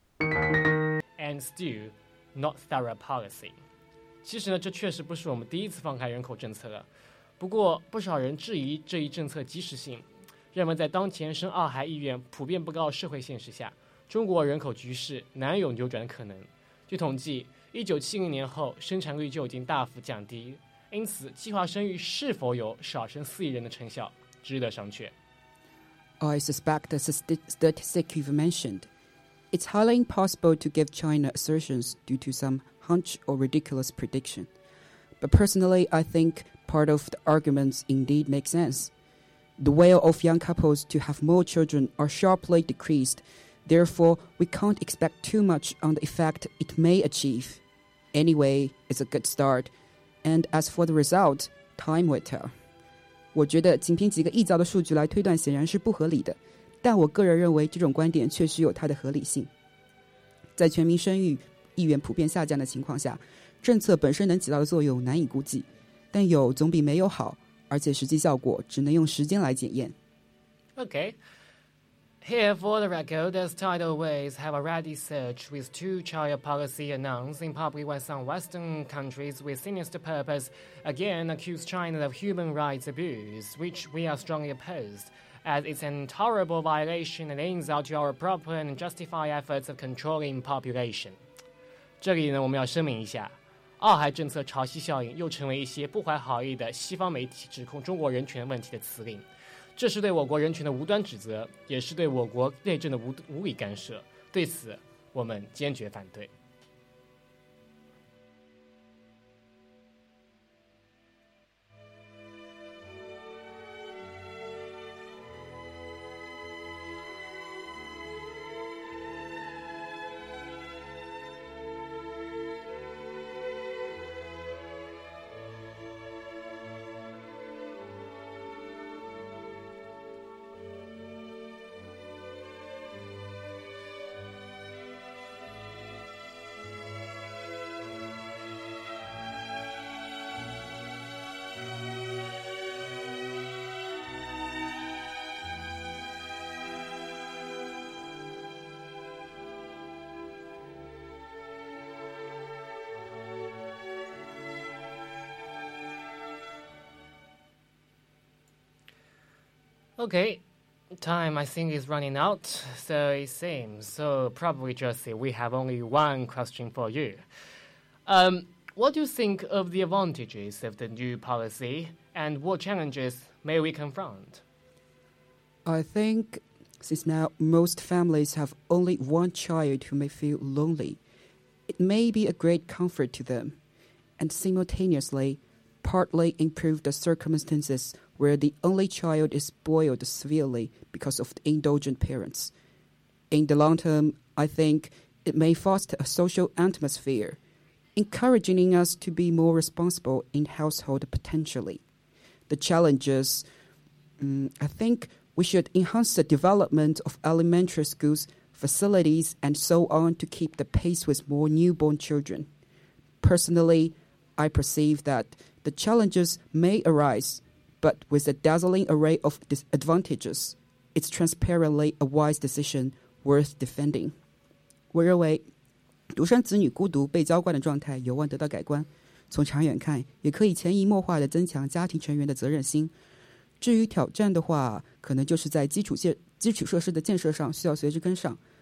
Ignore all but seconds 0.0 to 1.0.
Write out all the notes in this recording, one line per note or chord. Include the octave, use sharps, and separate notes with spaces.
D#3 C#7
B6
D#2
B6
D#3 A#6
D#3 A#6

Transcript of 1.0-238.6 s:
and still not thorough policy? 其实呢，这确实不是我们第一次放开人口政策了。不过，不少人质疑这一政策及时性，认为在当前生二孩意愿普遍不高的社会现实下，中国人口局势难有扭转的可能。据统计，一九七零年后生产率就已经大幅降低，因此计划生育是否有少生四亿人的成效，值得商榷。I suspect the statistic you've mentioned. It's highly impossible to give China assertions due to some hunch or ridiculous prediction. But personally, I think part of the arguments indeed make sense. The will of young couples to have more children are sharply decreased. Therefore, we can't expect too much on the effect it may achieve. Anyway, it's a good start. And as for the result, time will tell. 我觉得仅凭几个臆造的数据来推断，显然是不合理的。但我个人认为，这种观点确实有它的合理性。在全民生育意愿普遍下降的情况下，政策本身能起到的作用难以估计，但有总比没有好，而且实际效果只能用时间来检验。Okay. Here, for the record, as tidal waves have already surged with two-child policy announced in public when some Western countries with sinister purpose again accuse China of human rights abuse, which we are strongly opposed, as it's an intolerable violation and insult to our proper and justified efforts of controlling population. 这里呢，我们要声明一下，澳海政策潮汐效应又成为一些不怀好意的西方媒体指控中国人权问题的词令，这是对我国人权的无端指责，也是对我国内政的无无理干涉。对此，我们坚决反对。Okay, time I think is running out, so it seems. So probably, Josie, we have only one question for you. Um, what do you think of the advantages of the new policy, and what challenges may we confront? I think since now most families have only one child who may feel lonely, it may be a great comfort to them, and simultaneously partly improve the circumstances where the only child is spoiled severely because of indulgent parents. In the long term, I think it may foster a social atmosphere, encouraging us to be more responsible in household potentially. The challenges, um, I think we should enhance the development of elementary schools, facilities, and so on to keep the pace with more newborn children. Personally, I perceive that the challenges may arise, but with a dazzling array of disadvantages, it's transparently a wise decision worth defending. 我认为，独生子女孤独被娇惯的状态有望得到改观。从长远看，也可以潜移默化的增强家庭成员的责任心。至于挑战的话，可能就是在基础建基础设施的建设上需要随之跟上。